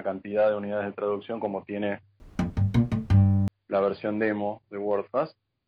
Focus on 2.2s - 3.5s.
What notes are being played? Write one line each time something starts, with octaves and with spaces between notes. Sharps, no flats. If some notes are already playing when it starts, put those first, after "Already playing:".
F2
G2
A#2
A2
G2